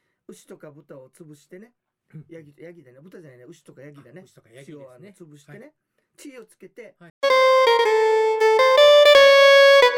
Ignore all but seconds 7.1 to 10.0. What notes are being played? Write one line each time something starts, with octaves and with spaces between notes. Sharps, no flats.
C#5
C5
A#4
A#4
A4
A4
C5
D5
D5
C#5
B4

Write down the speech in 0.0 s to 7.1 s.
牛とか豚を潰してね。うん。ヤギヤギだね。豚じゃないね。牛とかヤギだね。あ牛とかヤギですね。血をあの潰してね、は知恵をつけてはい。